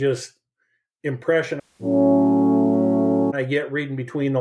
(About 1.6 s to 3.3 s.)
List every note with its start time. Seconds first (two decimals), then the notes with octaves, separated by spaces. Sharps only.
1.80 A2 F#3 A3 C#4